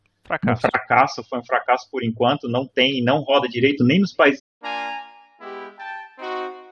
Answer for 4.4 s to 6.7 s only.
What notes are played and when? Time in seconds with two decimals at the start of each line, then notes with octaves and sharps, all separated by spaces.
4.62 A#3 D4 F4 G#5 A#5
5.40 G#3 B3 E4 G4
5.79 G5 A5
6.19 C4 D#4 F#4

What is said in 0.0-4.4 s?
Fracasso. Um fracasso, foi um fracasso por enquanto, não tem, não roda direito, nem nos países